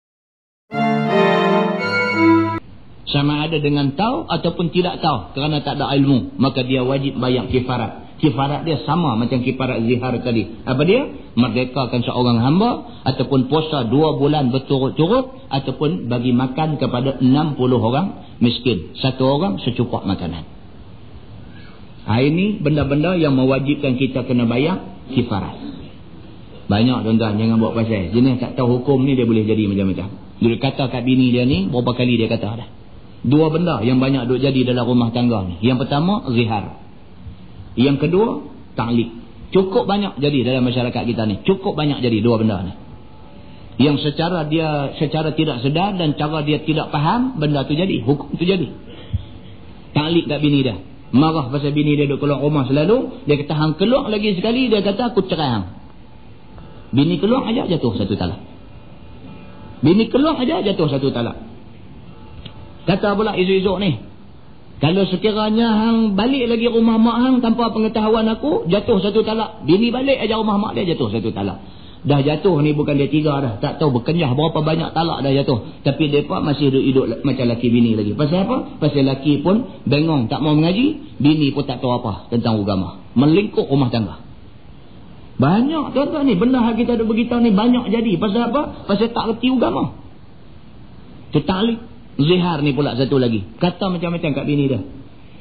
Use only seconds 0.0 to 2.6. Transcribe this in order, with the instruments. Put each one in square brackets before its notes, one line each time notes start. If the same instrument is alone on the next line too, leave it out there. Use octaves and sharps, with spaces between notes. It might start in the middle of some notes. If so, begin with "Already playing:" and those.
[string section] D3 A3 F5
F3 G3 A3 F4 A4 D#5
G#2 B4 F6 C#7
E4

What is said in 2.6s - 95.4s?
sama ada dengan tahu ataupun tidak tahu kerana tak ada ilmu, maka dia wajib bayar kifarat kifarat dia sama macam kifarat zihar tadi. Apa dia? Merdekakan seorang hamba ataupun puasa dua bulan berturut-turut ataupun bagi makan kepada 60 orang miskin. Satu orang secukup makanan. Ha, ini benda-benda yang mewajibkan kita kena bayar kifarat. Banyak tuan-tuan jangan buat pasal. Jenis tak tahu hukum ni dia boleh jadi macam-macam. Dia kata kat bini dia ni berapa kali dia kata dah. Dua benda yang banyak duk jadi dalam rumah tangga ni. Yang pertama zihar. Yang kedua, ta'liq. Cukup banyak jadi dalam masyarakat kita ni. Cukup banyak jadi dua benda ni. Yang secara dia secara tidak sedar dan cara dia tidak faham, benda tu jadi. Hukum tu jadi. Ta'liq kat bini dia. Marah pasal bini dia duduk keluar rumah selalu. Dia kata, hang keluar lagi sekali. Dia kata, aku cerai hang. Bini keluar aja jatuh satu talak. Bini keluar aja jatuh satu talak. Kata pula isu-isu ni. Kalau sekiranya hang balik lagi rumah mak hang tanpa pengetahuan aku, jatuh satu talak. Bini balik aja rumah mak dia jatuh satu talak. Dah jatuh ni bukan dia tiga dah. Tak tahu berkenyah berapa banyak talak dah jatuh. Tapi mereka masih hidup-hidup macam laki bini lagi. Pasal apa? Pasal laki pun bengong tak mau mengaji. Bini pun tak tahu apa tentang agama. Melingkup rumah tangga. Banyak tuan-tuan ni. Benda yang kita ada beritahu ni banyak jadi. Pasal apa? Pasal tak reti agama. Itu talik. Zihar ni pula satu lagi. Kata macam-macam kat bini dia.